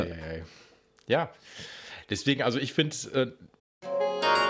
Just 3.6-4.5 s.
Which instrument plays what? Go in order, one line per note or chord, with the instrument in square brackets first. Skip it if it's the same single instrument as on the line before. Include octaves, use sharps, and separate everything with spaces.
[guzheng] F#3 A#3 C4
[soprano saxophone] G#4
[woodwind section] A#2 F#4 A#4 [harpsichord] D#4
[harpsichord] A#5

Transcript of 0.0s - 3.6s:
Äh, ja. Deswegen, also ich finde, äh,